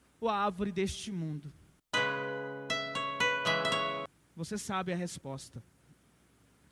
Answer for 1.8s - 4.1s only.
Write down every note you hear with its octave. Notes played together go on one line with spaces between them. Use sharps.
C#3 G#3 B4
E5
C#5
B4
C#3 E3 G#3 E5
E5
C#5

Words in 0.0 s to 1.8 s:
ou a árvore deste mundo?